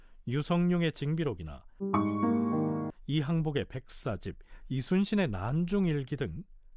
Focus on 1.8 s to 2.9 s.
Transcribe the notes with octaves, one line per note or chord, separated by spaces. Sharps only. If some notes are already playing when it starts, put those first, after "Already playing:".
Already playing: G3
G#2 C#6
A#3
D#3